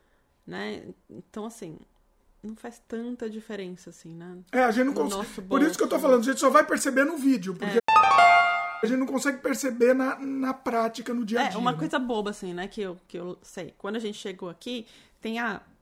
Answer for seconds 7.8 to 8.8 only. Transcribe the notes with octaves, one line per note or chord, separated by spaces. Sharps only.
A5
D#6
G5
C#6
F5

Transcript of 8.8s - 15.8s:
a gente não consegue perceber na, na prática, no dia a é, dia. É, uma né? coisa boba, assim, né, que eu, que eu sei. Quando a gente chegou aqui, tem a,